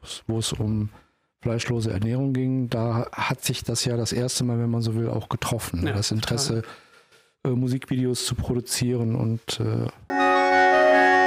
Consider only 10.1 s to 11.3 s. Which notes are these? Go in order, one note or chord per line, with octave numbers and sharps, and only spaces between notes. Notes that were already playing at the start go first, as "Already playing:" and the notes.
Already playing: C#4 F#4
D#6
C#6
F#5
D#5
C#5